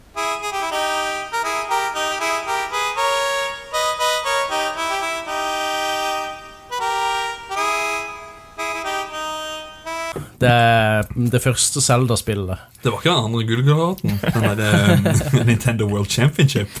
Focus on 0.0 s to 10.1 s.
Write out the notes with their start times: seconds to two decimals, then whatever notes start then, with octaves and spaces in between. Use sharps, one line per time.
0.16 E4 G#4
0.42 G#4
0.52 G4
0.62 E4
0.72 D#4 G4
1.33 A#4
1.44 E4 G#4
1.69 G4 A#4
1.95 D#4 G4
2.10 G4
2.20 E4 G#4
2.46 G4 A#4
2.72 G#4 B4
2.97 A#4 C#5
3.73 B4 D#5
3.99 B4 D#5
4.25 A#4 C#5
4.50 D#4 G4
4.76 E4
4.90 G4
5.01 E4
5.27 D#4 G4
6.71 B4
6.80 G4 A#4
7.50 G4
7.56 E4 G#4
8.58 E4 G#4
8.74 E4
8.84 D#4 G4
9.10 D#4
9.86 E4